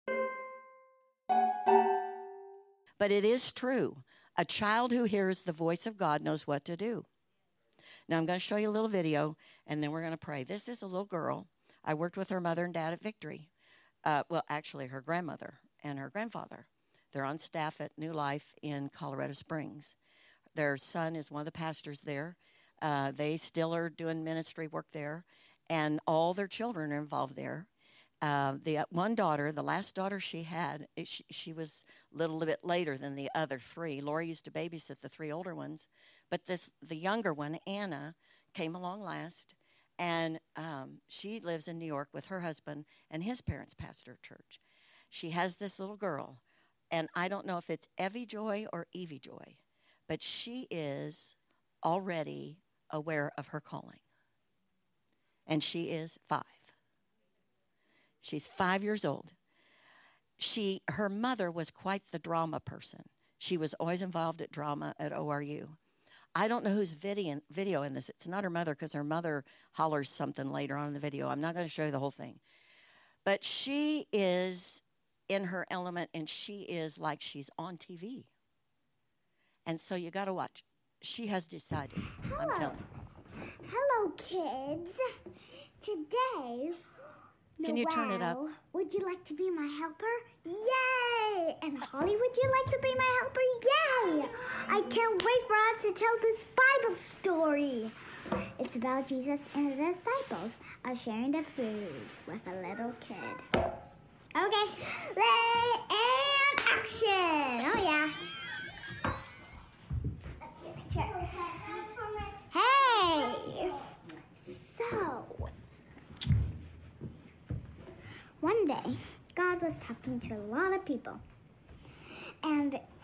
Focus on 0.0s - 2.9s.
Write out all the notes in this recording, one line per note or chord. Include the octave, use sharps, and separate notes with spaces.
C5
F#5 G#5
G4 F#5 A5 A#5